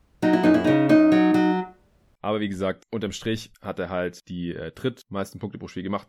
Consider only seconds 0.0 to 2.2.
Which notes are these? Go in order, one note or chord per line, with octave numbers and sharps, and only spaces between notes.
F#3 D#4
E4
F#2 D#4
E4
C#3 D#4
F#2 D#4
F#3
F#3